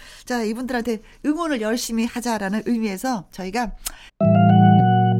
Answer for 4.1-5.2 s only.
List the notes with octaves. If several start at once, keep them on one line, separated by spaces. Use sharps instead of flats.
A2 E3 G3 E5
F5
F#5
A#2 F#3